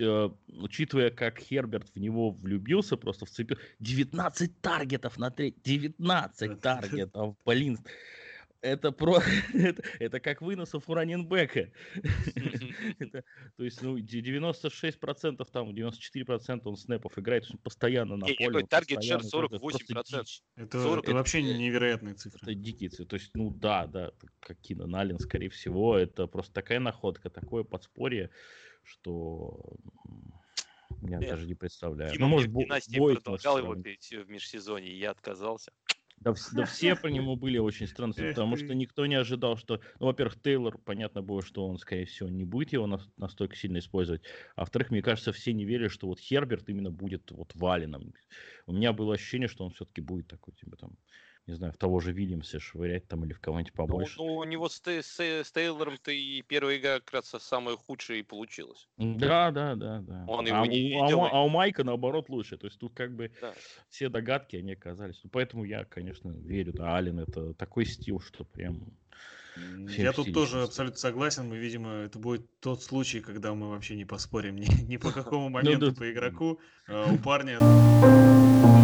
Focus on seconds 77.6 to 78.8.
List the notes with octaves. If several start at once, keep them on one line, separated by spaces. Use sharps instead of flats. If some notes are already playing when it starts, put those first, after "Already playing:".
Already playing: A#2 D4
C4
A#2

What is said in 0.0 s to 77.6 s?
э, учитывая, как Херберт в него влюбился, просто вцепил, 19 таргетов на треть, 19 таргетов, блин, это про это, это как выносов у раненбека. то есть, ну, 96%, там, 94% он снэпов играет постоянно на поле. Таргет шер 48%. Это, это вообще невероятные цифры. Это дикие цифры. То есть, ну да, да, как Кина Налин, скорее всего, это просто такая находка, такое подспорье, что я даже не представляю. ну, может, Бо- продолжал его перейти в межсезонье, я отказался. Да, да все по нему были очень странные, потому что никто не ожидал, что... Ну, во-первых, Тейлор, понятно было, что он, скорее всего, не будет его настолько сильно использовать. А во-вторых, мне кажется, все не верили, что вот Херберт именно будет вот валеном. У меня было ощущение, что он все-таки будет такой, типа там не знаю, в того же Вильямса швырять там или в кого-нибудь ну, побольше. Ну, ну у него с, с, с Тейлором-то и первая игра как раз самая худшая и получилась. Да, да, да, да. Он а, его не а, видел. А, а у Майка наоборот лучше. То есть тут как бы да. все догадки, они оказались. Ну, поэтому я, конечно, верю. Да, Ален это такой стил, что прям я тут тоже абсолютно согласен. Мы, видимо, это будет тот случай, когда мы вообще не поспорим ни, ни по какому ну моменту по игроку. А, у парня